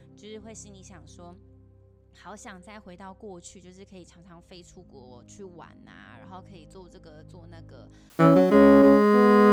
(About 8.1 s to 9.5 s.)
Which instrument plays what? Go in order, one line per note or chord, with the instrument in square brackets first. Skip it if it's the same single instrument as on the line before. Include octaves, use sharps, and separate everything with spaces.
[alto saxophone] E3 [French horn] C#4
[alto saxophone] F#3
[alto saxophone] G#3 [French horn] C#4
[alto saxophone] G#3
[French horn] B3